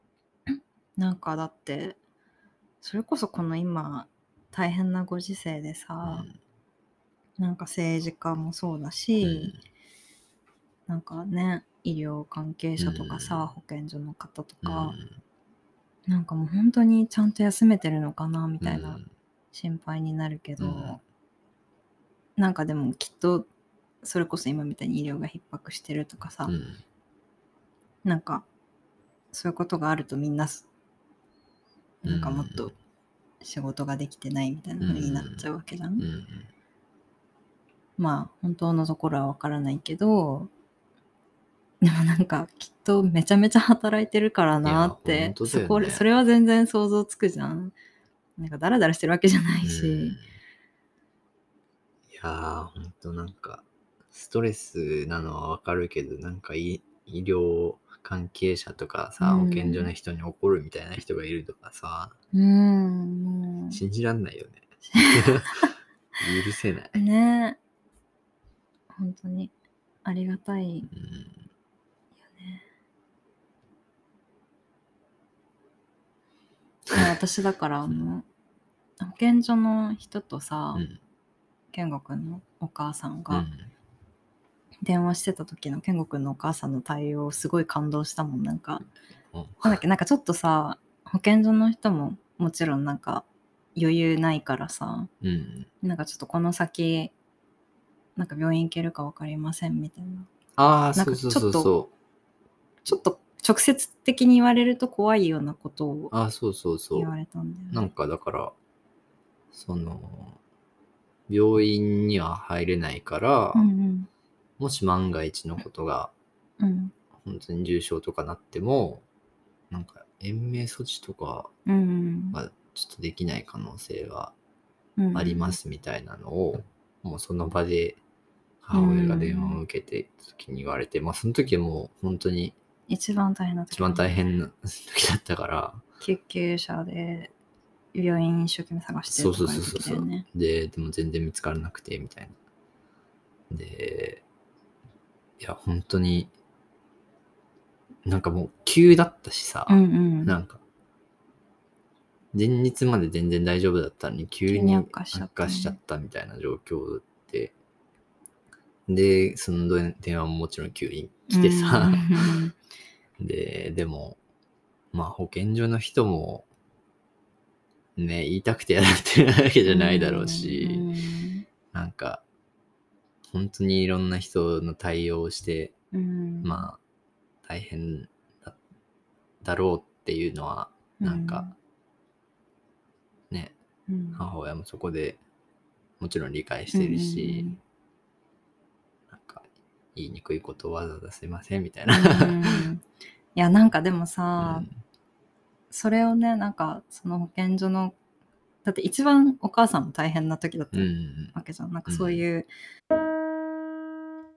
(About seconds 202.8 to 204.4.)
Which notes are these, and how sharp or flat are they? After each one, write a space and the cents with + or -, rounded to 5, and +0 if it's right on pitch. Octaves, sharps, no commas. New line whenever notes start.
D#4 +30